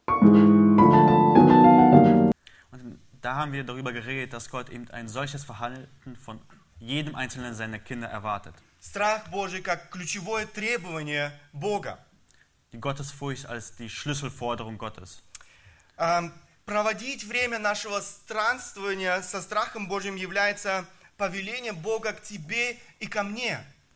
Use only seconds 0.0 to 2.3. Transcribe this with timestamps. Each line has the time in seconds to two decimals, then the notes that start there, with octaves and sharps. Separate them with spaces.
0.08 C#6
0.22 G#2 E3 G#3
0.78 D3 F3 A3 B5
0.93 A5
1.08 A5
1.35 D#3 F#3 B3 G#5
1.50 A5
1.64 F5
1.78 F#5
1.92 F#2 D#3 G3 A#3 F5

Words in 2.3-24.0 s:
Und da haben wir darüber geredet, dass Gott eben ein solches Verhalten von jedem einzelnen seiner Kinder erwartet. Страх Божий как ключевое требование Бога. Die Gottesfurcht als die Schlüsselforderung Gottes. Эм, Проводить время нашего странствования со страхом Божьим является повелением Бога к тебе и ко мне.